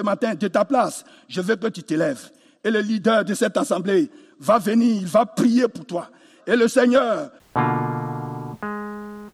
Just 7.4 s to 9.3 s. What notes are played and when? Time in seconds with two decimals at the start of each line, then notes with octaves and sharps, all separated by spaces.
7.56 B2 D3 A#3 F4
8.63 G#3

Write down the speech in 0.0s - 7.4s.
matin de ta place, je veux que tu t'élèves. Et le leader de cette assemblée va venir, il va prier pour toi. Et le Seigneur